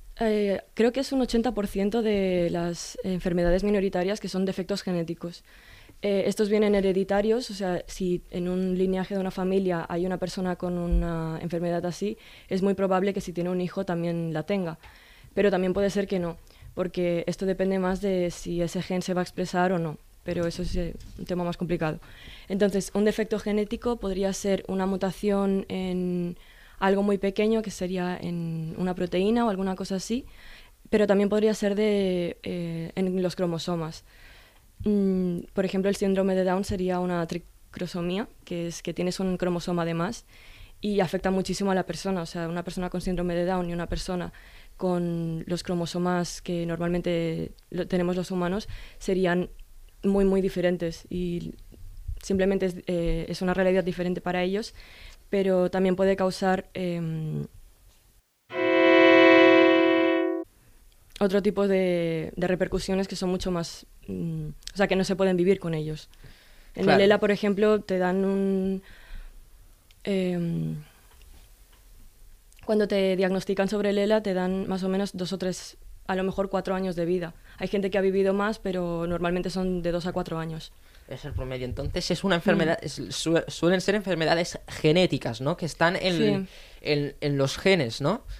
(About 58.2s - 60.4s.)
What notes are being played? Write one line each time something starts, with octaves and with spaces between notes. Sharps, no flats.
E4 F#4 C5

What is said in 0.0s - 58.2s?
Eh, creo que es un 80% de las enfermedades minoritarias que son defectos genéticos. Eh, estos vienen hereditarios, o sea, si en un lineaje de una familia hay una persona con una enfermedad así, es muy probable que si tiene un hijo también la tenga. Pero también puede ser que no, porque esto depende más de si ese gen se va a expresar o no. Pero eso es eh, un tema más complicado. Entonces, un defecto genético podría ser una mutación en algo muy pequeño, que sería en una proteína o alguna cosa así, pero también podría ser de, eh, en los cromosomas. Mm, por ejemplo, el síndrome de Down sería una tricrosomía, que es que tienes un cromosoma de más y afecta muchísimo a la persona. O sea, una persona con síndrome de Down y una persona con los cromosomas que normalmente lo- tenemos los humanos serían muy, muy diferentes y simplemente es, eh, es una realidad diferente para ellos, pero también puede causar em,